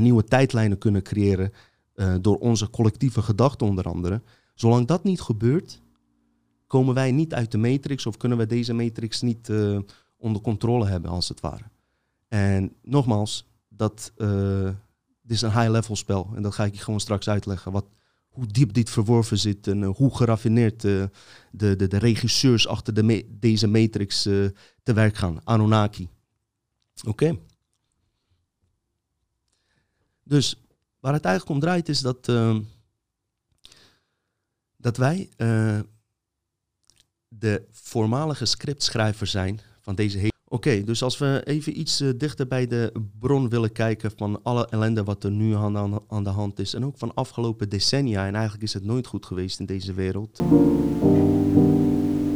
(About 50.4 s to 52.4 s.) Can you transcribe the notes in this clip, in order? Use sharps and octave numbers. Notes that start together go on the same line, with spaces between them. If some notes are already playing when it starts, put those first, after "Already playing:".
Already playing: D2 D3 F3 A#3 C#4
D2 D3 F3 A#3 C#4
G2 D#3 G3 B3
G2 D#3 G3 B3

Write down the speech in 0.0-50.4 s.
nieuwe tijdlijnen kunnen creëren uh, door onze collectieve gedachten onder andere. Zolang dat niet gebeurt, komen wij niet uit de matrix of kunnen we deze matrix niet uh, onder controle hebben, als het ware. En nogmaals, dat dit is een high-level spel en dat ga ik je gewoon straks uitleggen. Wat, hoe diep dit verworven zit en uh, hoe geraffineerd uh, de, de, de regisseurs achter de me deze matrix uh, te werk gaan. Anunnaki. Oké. Dus waar het eigenlijk om draait is dat, dat wij de voormalige scriptschrijver zijn van deze hele Oké, dus als we even iets uh, dichter bij de bron willen kijken van alle ellende wat er nu aan, de hand is. En ook van afgelopen decennia, en eigenlijk is het nooit goed geweest in deze wereld,